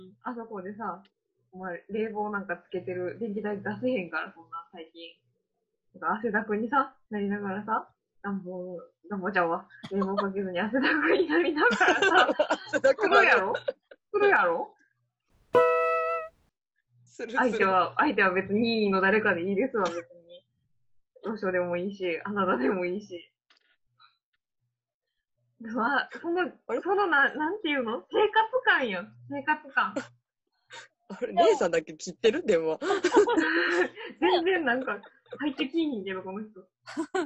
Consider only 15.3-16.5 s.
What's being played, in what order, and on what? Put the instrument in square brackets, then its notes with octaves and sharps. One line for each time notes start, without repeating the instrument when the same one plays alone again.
[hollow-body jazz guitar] B4 [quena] E5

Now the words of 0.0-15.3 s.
あそこでさ、お前、冷房なんかつけてる、電気代出せへんから、そんな、最近。なんか汗だくにさ、なりながらさ、暖房、暖房ちゃうわ。冷房かけずに汗だくになりながらさ、汗だく来るやろ？来るやろ？